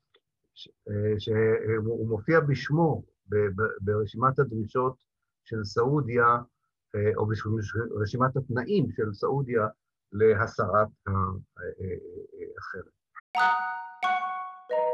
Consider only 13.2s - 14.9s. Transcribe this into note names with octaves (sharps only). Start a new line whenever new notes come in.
F#5 A#5 D#6 F#6
F#5 C#6 F#6
B4 D#5 A#5